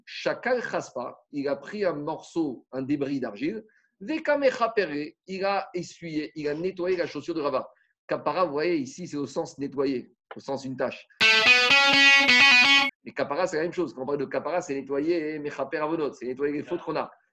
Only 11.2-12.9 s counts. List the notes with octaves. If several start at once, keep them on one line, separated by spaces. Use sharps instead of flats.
A3
B3
C#4
C#4
B3
C#4
B3
C#4